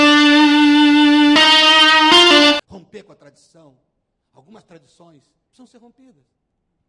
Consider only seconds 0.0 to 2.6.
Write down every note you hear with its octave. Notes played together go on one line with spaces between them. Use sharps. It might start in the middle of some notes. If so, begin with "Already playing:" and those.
Already playing: D4
D#4
F4
D4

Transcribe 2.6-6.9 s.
Romper com a tradição. Algumas tradições precisam ser rompidas.